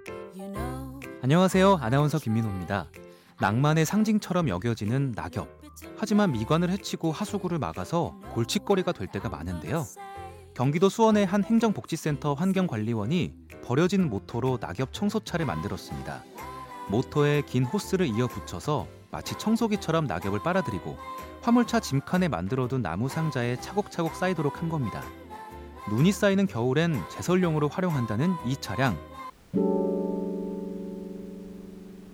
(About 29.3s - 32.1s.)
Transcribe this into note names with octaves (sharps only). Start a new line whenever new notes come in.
F#3 G#3 C#4 D4 G4 A4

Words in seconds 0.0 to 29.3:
안녕하세요. 아나운서 김민호입니다. 낭만의 상징처럼 여겨지는 낙엽. 하지만 미관을 해치고 하수구를 막아서 골칫거리가 될 때가 많은데요. 경기도 수원의 한 행정복지센터 환경관리원이 버려진 모터로 낙엽 청소차를 만들었습니다. 모터에 긴 호스를 이어 붙여서 마치 청소기처럼 낙엽을 빨아들이고 화물차 짐칸에 만들어둔 나무 상자에 차곡차곡 쌓이도록 한 겁니다. 눈이 쌓이는 겨울엔 제설용으로 활용한다는 이 차량.